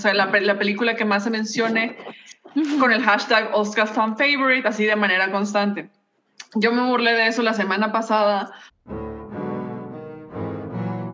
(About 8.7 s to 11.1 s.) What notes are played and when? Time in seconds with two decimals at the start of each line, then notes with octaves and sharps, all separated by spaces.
8.87 D2 A2
9.29 G#2 B2 D3 F#3
9.92 D#3
10.30 F2 G#2 D#3 E3
10.71 A#2 E3 F#3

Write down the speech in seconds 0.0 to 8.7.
sea, la, la película que más se mencione con el hashtag Oscar Fan Favorite, así de manera constante. Yo me burlé de eso la semana pasada